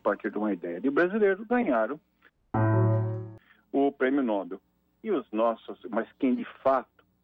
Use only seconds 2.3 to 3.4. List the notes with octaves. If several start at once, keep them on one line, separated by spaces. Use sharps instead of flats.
A2
F#3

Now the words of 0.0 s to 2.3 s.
partir de uma ideia de brasileiro ganharam